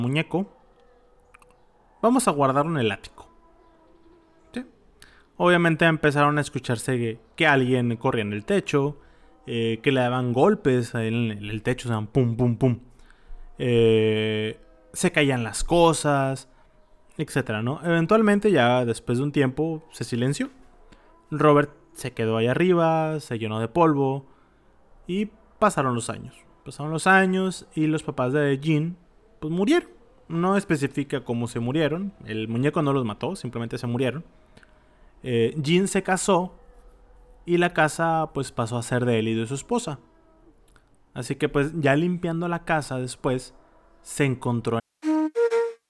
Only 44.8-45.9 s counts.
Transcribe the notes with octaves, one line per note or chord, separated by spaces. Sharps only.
D#4
A#4
A#4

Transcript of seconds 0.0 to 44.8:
muñeco. Vamos a guardarlo en el ático. Obviamente empezaron a escucharse que, alguien corría en el techo, eh, que le daban golpes en el, techo, o sea, pum, pum, pum. Eh, se caían las cosas, etcétera, ¿no? Eventualmente, ya después de un tiempo, se silenció. Robert se quedó ahí arriba, se llenó de polvo y pasaron los años. Pasaron los años y los papás de Jean, pues murieron. No especifica cómo se murieron. El muñeco no los mató, simplemente se murieron. Eh, Jean se casó y la casa pues pasó a ser de él y de su esposa. Así que pues ya limpiando la casa después, se encontró